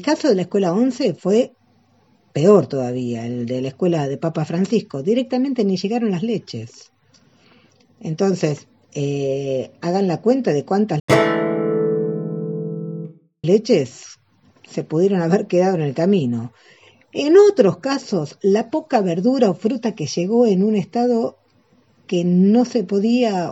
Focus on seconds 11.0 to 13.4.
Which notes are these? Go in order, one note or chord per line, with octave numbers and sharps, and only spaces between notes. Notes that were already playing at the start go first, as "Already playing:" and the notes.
D3 E3 G#3 A3